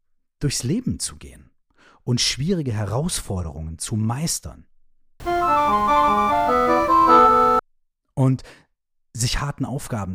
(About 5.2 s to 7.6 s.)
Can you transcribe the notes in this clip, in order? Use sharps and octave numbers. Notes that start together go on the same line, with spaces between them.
F4 C6
E6
D4
D6
G#3
C6
D4 D6
C6
G#3 D6
D6
D4 F5
B3 E5
E4 D5
E4 C5
B3 A4
B3